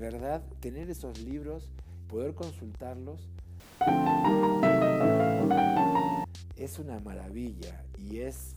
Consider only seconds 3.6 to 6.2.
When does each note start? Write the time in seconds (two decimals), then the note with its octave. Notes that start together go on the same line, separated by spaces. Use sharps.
3.81 F#5
3.86 D3 F3 A3 C4 G5
4.06 A5
4.24 D#3 G3 A#3 A#5
4.43 A#5
4.62 C3 D#3 F#3 A3 E5
4.81 D#5
5.00 A2 E3 A3 C#4 E5
5.20 F5
5.39 D#3 G3 A#3 C#4
5.51 F#5
5.57 G5
5.76 D3 F3 A#3 C#4 A5
5.95 A#5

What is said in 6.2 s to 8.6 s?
es una maravilla y es